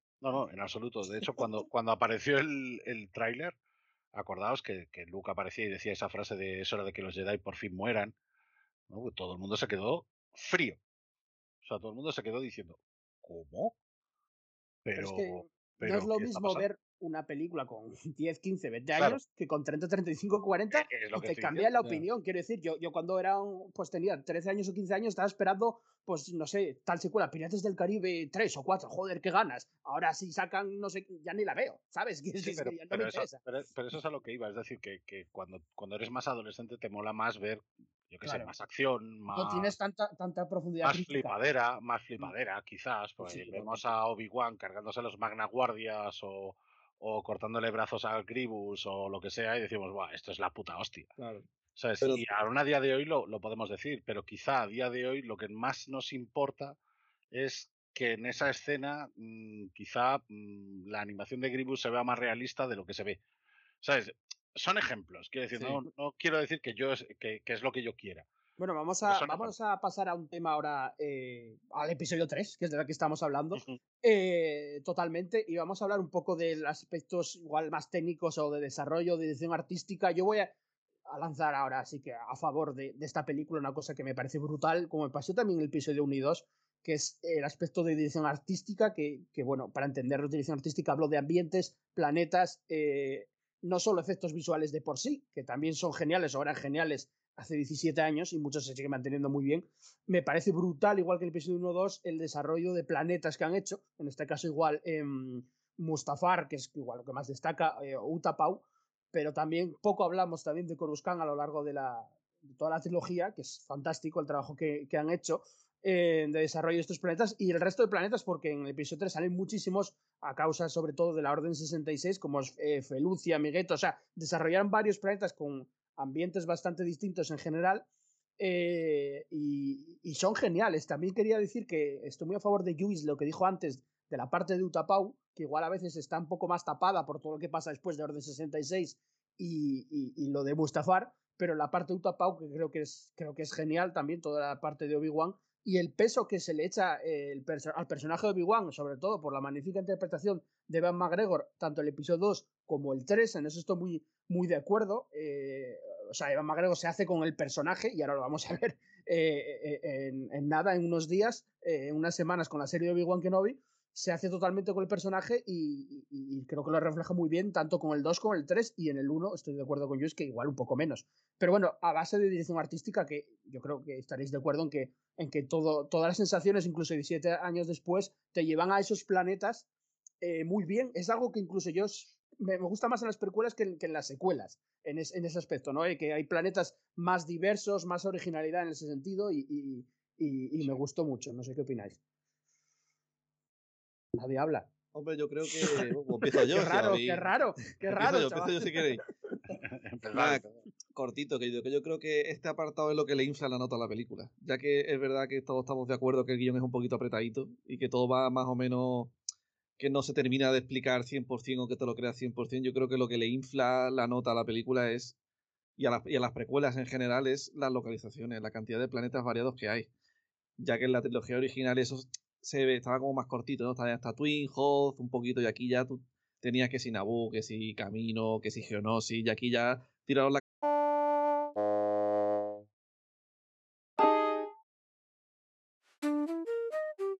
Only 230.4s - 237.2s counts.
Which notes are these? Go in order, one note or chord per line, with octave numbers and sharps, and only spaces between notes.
D4
G#2
D#4 G4 G#4 D#5 A5
D4
E4
A#4
D#5
G4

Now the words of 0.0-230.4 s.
No, no, en absoluto. De hecho, cuando, cuando apareció el, el tráiler, acordaos que, que Luke aparecía y decía esa frase de es hora de que los Jedi por fin mueran. ¿no? Todo el mundo se quedó frío. O sea, todo el mundo se quedó diciendo, ¿cómo? Pero, es que pero no es lo ¿qué está mismo ver una película con 10, 15, 20 Claro. años que con 30, 35, 40 Eh, es lo y que te cambia la opinión. Quiero decir, yo, yo cuando era un, pues tenía 13 años o 15 años estaba esperando, pues no sé, tal secuela, Piratas del Caribe 3 o 4, joder, qué ganas. Ahora si sacan, no sé, ya ni la veo, ¿sabes? Sí, pero, no pero eso, pero- pero eso es a lo que iba. Es decir, que, que cuando, cuando eres más adolescente te mola más ver, yo qué sé, más acción, más, No tienes tanta, tanta profundidad más crítica. flipadera, más flipadera, quizás. Pues Sí, vemos a Obi-Wan cargándose a los Magna Guardias o, o cortándole brazos a Gribus o lo que sea y decimos, Buah, esto es la puta hostia. Claro. ¿Sabes? Pero- Y aún a día de hoy lo, lo podemos decir, pero quizá a día de hoy lo que más nos importa es que en esa escena mm, quizá mm, la animación de Gribus se vea más realista de lo que se ve. ¿Sabes? Son ejemplos, quiero decir, Sí. no, no quiero decir que yo es, que, que es lo que yo quiera. Bueno, vamos a, son vamos a pasar a un tema ahora, eh, al episodio 3, que es de lo que estamos hablando, Ujú. eh, totalmente, y vamos a hablar un poco de aspectos igual más técnicos o de desarrollo, de edición artística. Yo voy a, a lanzar ahora, así que a favor de, de esta película, una cosa que me parece brutal, como me pasó también en el episodio 1 y 2, que es el aspecto de dirección artística, que, que, bueno, para entender la dirección artística hablo de ambientes, planetas, eh, no solo efectos visuales de por sí, que también son geniales o eran geniales hace 17 años y muchos se siguen manteniendo muy bien. Me parece brutal, igual que el episodio 1-2, el desarrollo de planetas que han hecho. En este caso, igual em, Mustafar, que es igual lo que más destaca, eh, Utapau, pero también poco hablamos también de Coruscant a lo largo de, la, toda la trilogía, que es fantástico el trabajo que, que han hecho eh, de desarrollo de estos planetas y el resto de planetas, porque en el episodio 3 salen muchísimos a causa sobre todo de la Orden 66, como eh, Felucia, Migueto, o sea, desarrollaron varios planetas con ambientes bastante distintos en general eh, y, y, son geniales. También quería decir que estoy muy a favor de Lewis, lo que dijo antes de la parte de Utapau, que igual a veces está un poco más tapada por todo lo que pasa después de Orden 66 y, y, y lo de Mustafar, pero la parte de Utapau, que creo que es, creo que es genial también, toda la parte de Obi-Wan, y el peso que se le echa el perso al personaje de Obi-Wan, sobre todo por la magnífica interpretación de Ben McGregor, tanto el episodio 2 como el 3, en eso estoy muy, muy de acuerdo. Eh, o sea, Evan McGregor se hace con el personaje, y ahora lo vamos a ver eh, en, en, nada, en unos días, eh, en unas semanas con la serie de Obi-Wan Kenobi, se hace totalmente con el personaje y, y, y, creo que lo refleja muy bien, tanto con el 2 como el 3, y en el 1 estoy de acuerdo con Luis que igual un poco menos. Pero bueno, a base de dirección artística, que yo creo que estaréis de acuerdo en que, en que todo, todas las sensaciones, incluso 17 años después, te llevan a esos planetas eh, muy bien. Es algo que incluso yo me, me gusta más en las precuelas que en, que en las secuelas, en, es, en, ese aspecto, ¿no? Eh, que hay planetas más diversos, más originalidad en ese sentido, y, y, y me gustó mucho. No sé qué opináis. Nadie habla. Hombre, yo creo que. Bueno, empiezo yo. qué raro, qué raro, qué raro. Empiezo yo, empiezo yo si queréis. Nada, cortito, que yo, que yo creo que este apartado es lo que le infla la nota a la película. Ya que es verdad que todos estamos de acuerdo que el guion es un poquito apretadito y que todo va más o menos. que no se termina de explicar 100% o que te lo creas 100%. Yo creo que lo que le infla la nota a la película es. Y a, la, y a las precuelas en general es las localizaciones, la cantidad de planetas variados que hay. Ya que en la trilogía original eso se ve, estaba como más cortito, ¿no? Estaba hasta Twin, Hoth, un poquito, y aquí ya tú tenías que si Naboo, que si Camino, que si Geonosis, y aquí ya tiraron la